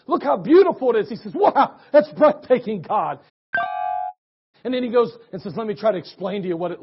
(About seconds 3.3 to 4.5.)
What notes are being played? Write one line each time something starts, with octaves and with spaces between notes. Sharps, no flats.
F5 F#5 G#5 D6 G6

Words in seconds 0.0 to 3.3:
Look how beautiful it is. He says, wow, that's breathtaking, God.